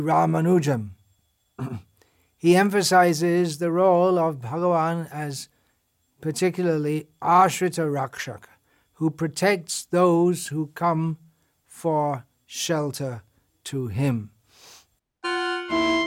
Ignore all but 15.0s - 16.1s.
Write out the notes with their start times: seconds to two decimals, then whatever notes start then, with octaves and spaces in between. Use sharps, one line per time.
15.25 F4 F#5
15.70 D#2 E4 C6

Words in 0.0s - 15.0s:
Ramanujam, he emphasizes the role of Bhagavan as particularly Ashrita Rakshak, who protects those who come for shelter to him.